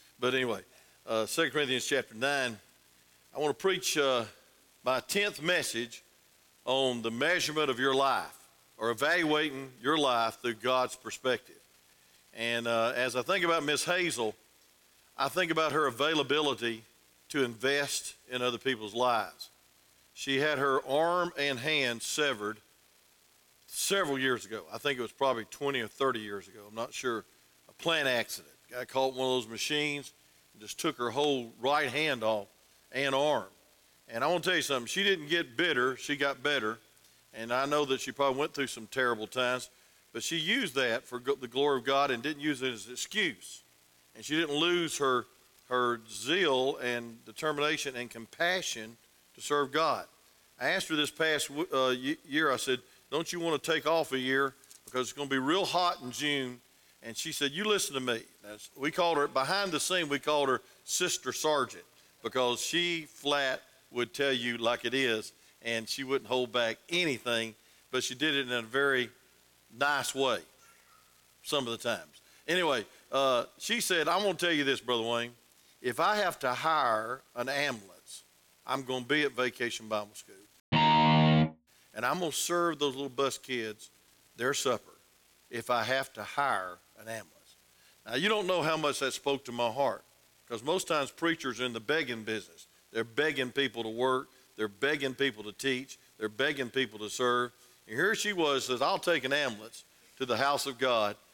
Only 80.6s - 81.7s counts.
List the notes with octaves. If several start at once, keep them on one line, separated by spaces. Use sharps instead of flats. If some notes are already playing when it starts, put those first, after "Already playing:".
D#2 A#5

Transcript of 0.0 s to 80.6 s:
But anyway, uh, 2 Corinthians chapter 9, I want to preach uh, my 10th message on the measurement of your life or evaluating your life through God's perspective. And uh, as I think about Miss Hazel, I think about her availability to invest in other people's lives. She had her arm and hand severed several years ago. I think it was probably 20 or 30 years ago. I'm not sure. A plant accident. Guy caught one of those machines and just took her whole right hand off and arm. And I want to tell you something. She didn't get bitter. She got better. And I know that she probably went through some terrible times, but she used that for the glory of God and didn't use it as an excuse. And she didn't lose her, her zeal and determination and compassion to serve God. I asked her this past uh, year, I said, Don't you want to take off a year? Because it's going to be real hot in June. And she said, You listen to me. That's, we called her, behind the scene, we called her Sister Sergeant because she flat would tell you like it is and she wouldn't hold back anything, but she did it in a very nice way some of the times. Anyway, uh, she said, I'm going to tell you this, Brother Wayne. If I have to hire an ambulance, I'm going to be at Vacation Bible School,